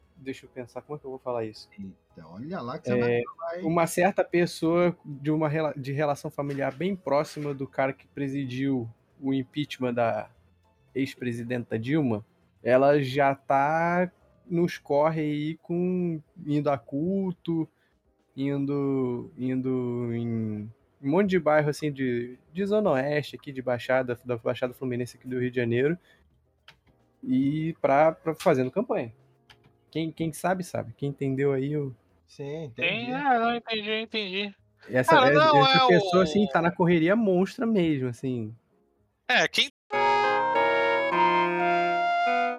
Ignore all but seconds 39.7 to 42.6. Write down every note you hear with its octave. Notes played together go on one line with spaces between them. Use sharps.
B2 G#4 A#4 C#5
D#3 C5
E3 E4 A#4 C#5 D#5
F3 D#4 A#5 C6
D#5 F5
B3